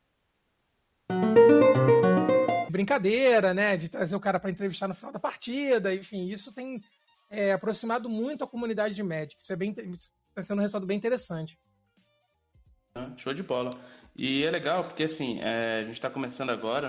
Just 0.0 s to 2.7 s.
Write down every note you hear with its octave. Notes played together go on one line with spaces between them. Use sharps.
F#3
A3
A#4
D4
C5
C3
A#4
F#3
D#4
C5
F5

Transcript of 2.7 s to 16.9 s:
brincadeira, né? De trazer o cara para entrevistar no final da partida, enfim, isso tem é, aproximado muito a comunidade de Magic. Isso é bem, está sendo um resultado bem interessante. Ah, show de bola. E é legal porque assim, é, a gente está começando agora,